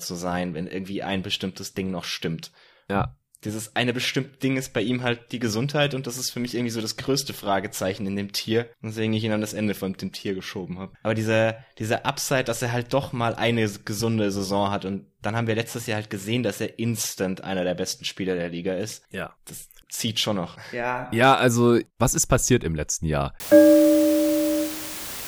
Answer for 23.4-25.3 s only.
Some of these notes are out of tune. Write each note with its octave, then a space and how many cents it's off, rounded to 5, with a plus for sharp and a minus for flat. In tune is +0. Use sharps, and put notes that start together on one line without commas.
D#4 +0 D5 +0